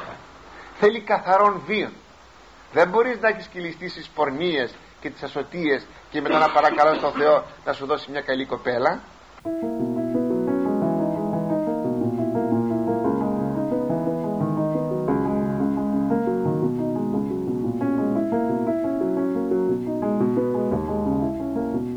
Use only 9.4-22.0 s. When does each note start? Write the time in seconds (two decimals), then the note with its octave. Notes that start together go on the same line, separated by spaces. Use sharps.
9.45 E4
9.62 A#3
9.79 B2
9.96 E4
10.14 B3
10.30 F#3
10.47 C#4
10.65 G#3
10.82 E3
11.00 D#4
11.15 G#3
11.33 E3
11.50 D#4
11.67 A#3
11.84 B2
12.01 A#2
12.18 E4
12.35 A#3
12.52 A#2
12.70 E4
12.87 A#3
13.04 C#2
13.21 G#3
13.38 C#3
13.55 D#4
13.71 B3
13.89 E3
14.06 B3
14.23 G#3
14.40 D#3
14.57 D#4
14.75 B3
14.91 F#3
15.08 C#2
15.25 G#3
15.43 C#3
15.60 C#2
15.77 G#3
15.93 C#3
16.10 A#3
16.27 F#3
16.45 D#3
16.62 B2
16.78 D#4
16.95 G#3
17.13 C#2
17.30 F#3
17.47 B2
17.63 A#2
17.81 C#4
17.98 G#3
18.15 E4
18.32 A#3
18.49 B2
18.67 E4
18.84 C#4
19.01 F#3
19.17 C#4
19.35 A#3
19.51 F#3
19.69 B2
19.86 D#4
20.02 G#3
20.20 B2
20.37 B3
20.54 G#3
20.71 D#2
20.88 G#3
21.06 C#3
21.22 E4
21.40 C#4
21.56 A#3
21.74 B2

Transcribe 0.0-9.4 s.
Θέλει καθαρόν βίων δεν μπορείς να έχεις κυλιστείς στις πορνίες και τις ασωτίες και μετά να παρακαλώ τον Θεό να σου δώσει μια καλή κοπέλα.